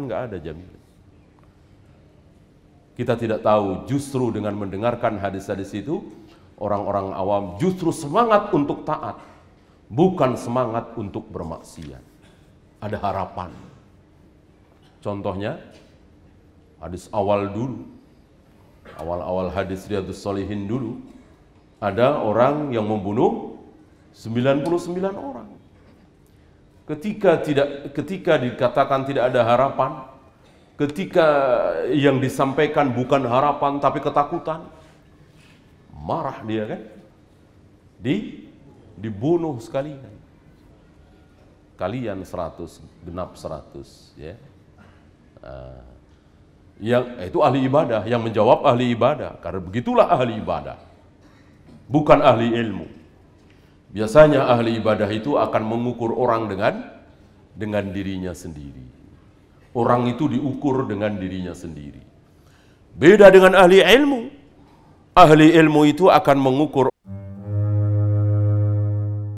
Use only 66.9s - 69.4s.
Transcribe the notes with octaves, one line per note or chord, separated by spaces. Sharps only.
G2
G#2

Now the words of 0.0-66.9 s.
nggak ada jaminan. Kita tidak tahu justru dengan mendengarkan hadis-hadis itu orang-orang awam justru semangat untuk taat bukan semangat untuk bermaksiat. Ada harapan. Contohnya hadis awal dulu. Awal-awal hadis Riyadus Solihin dulu ada orang yang membunuh 99 orang Ketika tidak ketika dikatakan tidak ada harapan, ketika yang disampaikan bukan harapan tapi ketakutan, marah dia kan? Di dibunuh sekalian. Kalian seratus genap seratus ya. Uh, yang itu ahli ibadah yang menjawab ahli ibadah karena begitulah ahli ibadah bukan ahli ilmu Biasanya ahli ibadah itu akan mengukur orang dengan dengan dirinya sendiri. Orang itu diukur dengan dirinya sendiri. Beda dengan ahli ilmu. Ahli ilmu itu akan mengukur